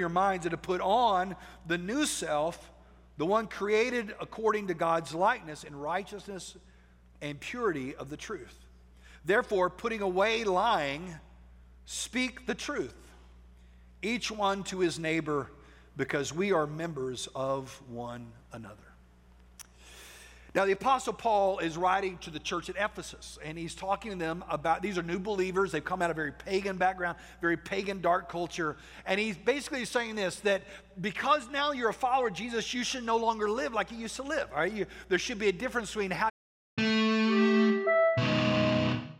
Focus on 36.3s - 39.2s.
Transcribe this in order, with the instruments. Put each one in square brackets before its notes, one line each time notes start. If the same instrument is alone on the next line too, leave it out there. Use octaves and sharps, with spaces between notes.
[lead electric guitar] A3
[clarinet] G4
E5
[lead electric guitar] B2 D#3 [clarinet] G#3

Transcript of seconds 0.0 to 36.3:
your minds, and to put on the new self, the one created according to God's likeness in righteousness and purity of the truth. Therefore, putting away lying, speak the truth, each one to his neighbor because we are members of one another. Now, the Apostle Paul is writing to the church at Ephesus, and he's talking to them about these are new believers. They've come out of a very pagan background, very pagan, dark culture. And he's basically saying this that because now you're a follower of Jesus, you should no longer live like you used to live. You, there should be a difference between how